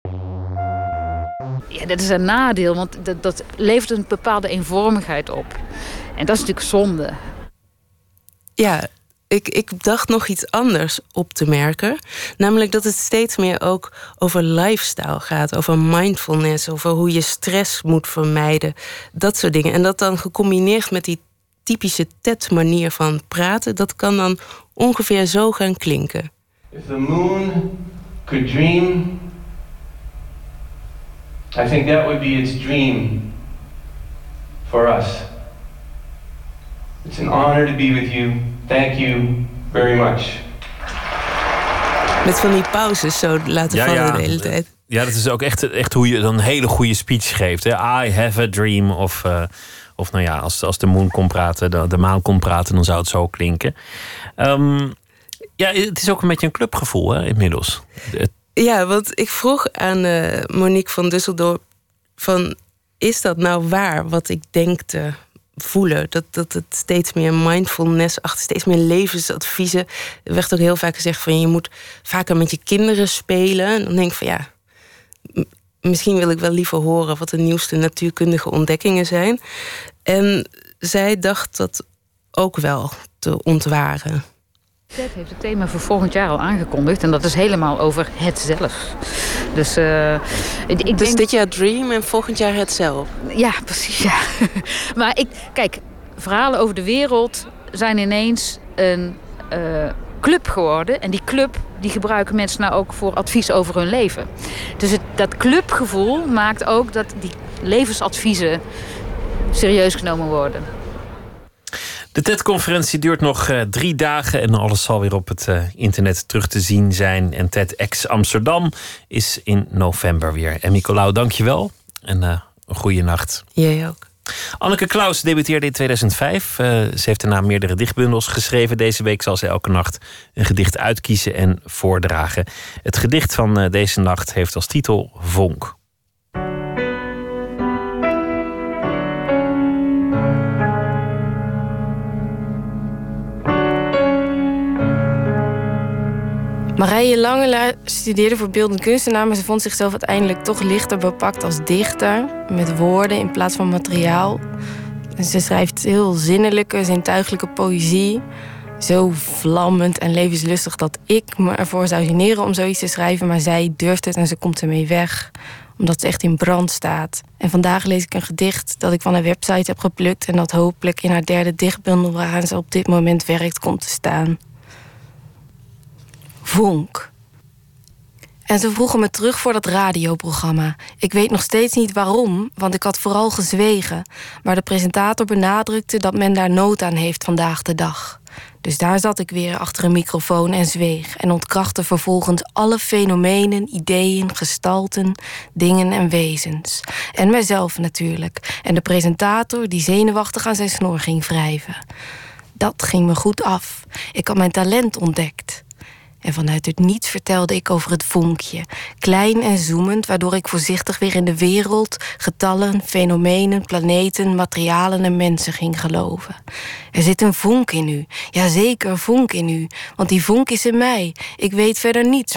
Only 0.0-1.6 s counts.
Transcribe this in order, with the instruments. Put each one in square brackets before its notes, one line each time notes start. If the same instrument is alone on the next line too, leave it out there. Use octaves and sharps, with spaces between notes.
[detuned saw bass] F#2
[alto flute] F5
[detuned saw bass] E2
C3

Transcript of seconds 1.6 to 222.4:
ja, dat is een nadeel, want dat, dat levert een bepaalde eenvormigheid op. En dat is natuurlijk zonde. Ja, ik, ik dacht nog iets anders op te merken. Namelijk dat het steeds meer ook over lifestyle gaat. Over mindfulness, over hoe je stress moet vermijden. Dat soort dingen. En dat dan gecombineerd met die typische TED-manier van praten... dat kan dan ongeveer zo gaan klinken. If the moon could dream, I think that would be its dream for us. It's an honor to be with you. Thank you very much. Met van die pauzes zo laten vallen de hele tijd. Ja, dat is ook echt, echt hoe je dan een hele goede speech geeft. Hè? I have a dream. Of, uh, of nou ja, als, als de moon kon praten, de, de maan kon praten, dan zou het zo klinken. Um, ja, het is ook een beetje een clubgevoel hè, inmiddels. Ja, want ik vroeg aan uh, Monique van Dusseldorp... van is dat nou waar wat ik denk te voelen? Dat, dat het steeds meer mindfulness achter, steeds meer levensadviezen. Er werd ook heel vaak gezegd van je moet vaker met je kinderen spelen. En dan denk ik van ja, misschien wil ik wel liever horen wat de nieuwste natuurkundige ontdekkingen zijn. En zij dacht dat ook wel te ontwaren. TED heeft het thema voor volgend jaar al aangekondigd. En dat is helemaal over het zelf. Dus, uh, ik dus denk... dit jaar Dream en volgend jaar het zelf? Ja, precies. Ja. maar ik, kijk, verhalen over de wereld zijn ineens een uh, club geworden. En die club die gebruiken mensen nou ook voor advies over hun leven. Dus het, dat clubgevoel maakt ook dat die levensadviezen serieus genomen worden. De TED-conferentie duurt nog uh, drie dagen en alles zal weer op het uh, internet terug te zien zijn. En TEDx Amsterdam is in november weer. En Nicolaou, dankjewel en uh, een goede nacht. Jij ook. Anneke Klaus debuteerde in 2005. ze heeft daarna meerdere dichtbundels geschreven. Deze week zal ze elke nacht een gedicht uitkiezen en voordragen. Het gedicht van deze nacht heeft als titel Vonk. Marije Langelaar studeerde voor beeldend kunstenaar, maar ze vond zichzelf uiteindelijk toch lichter bepakt als dichter, met woorden in plaats van materiaal. Ze schrijft heel zinnelijke, zintuigelijke poëzie. Zo vlammend en levenslustig dat ik me ervoor zou generen om zoiets te schrijven, maar zij durft het en ze komt ermee weg omdat ze echt in brand staat. En vandaag lees ik een gedicht dat ik van een website heb geplukt en dat hopelijk in haar derde dichtbundel waaraan ze op dit moment werkt komt te staan vonk. En ze vroegen me terug voor dat radioprogramma. Ik weet nog steeds niet waarom, want ik had vooral gezwegen. Maar de presentator benadrukte dat men daar nood aan heeft vandaag de dag. Dus daar zat ik weer achter een microfoon en zweeg. En ontkrachtte vervolgens alle fenomenen, ideeën, gestalten, dingen en wezens. En mijzelf natuurlijk. En de presentator die zenuwachtig aan zijn snor ging wrijven. Dat ging me goed af. Ik had mijn talent ontdekt. En vanuit het niets vertelde ik over het vonkje. Klein en zoemend, waardoor ik voorzichtig weer in de wereld, getallen, fenomenen, planeten, materialen en mensen ging geloven. Er zit een vonk in u. Jazeker, een vonk in u. Want die vonk is in mij. Ik weet verder niets.